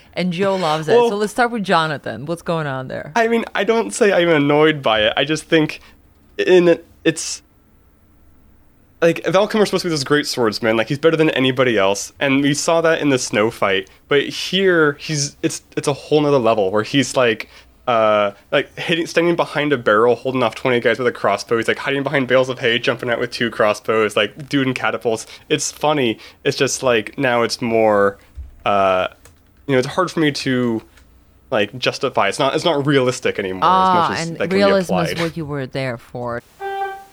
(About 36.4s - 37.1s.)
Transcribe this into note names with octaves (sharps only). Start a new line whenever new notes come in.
G4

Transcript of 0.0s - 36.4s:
and Joe loves it. Well- so let's start with Jonathan. What's going on there? I mean, I don't say I'm annoyed by it. I just think in it's like Val Kilmer's supposed to be this great swordsman. Like he's better than anybody else, and we saw that in the snow fight. But here, he's it's it's a whole nother level where he's like. Uh, like hitting, standing behind a barrel, holding off twenty guys with a crossbow. He's like hiding behind bales of hay, jumping out with two crossbows, like dude doing catapults. It's funny. It's just like now it's more, uh, you know, it's hard for me to like justify. It's not. It's not realistic anymore. Ah, as much as and that can realism be is what you were there for